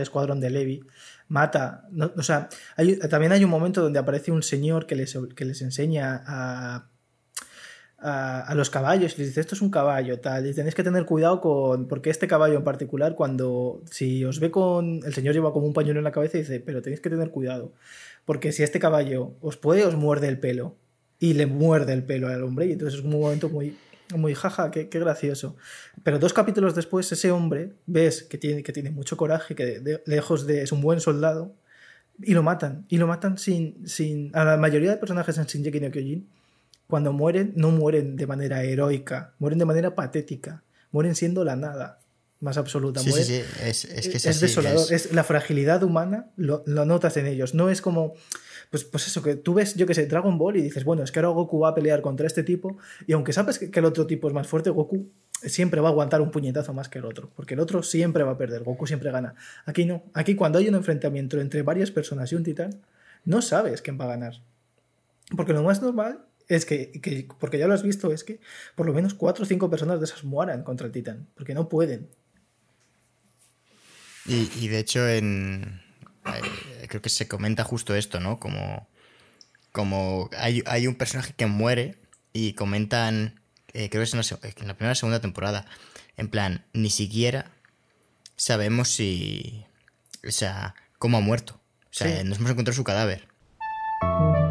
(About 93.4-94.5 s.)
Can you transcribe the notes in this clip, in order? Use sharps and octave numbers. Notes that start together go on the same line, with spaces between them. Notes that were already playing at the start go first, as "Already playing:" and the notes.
A5
F2 E5 C#6
D#3
D5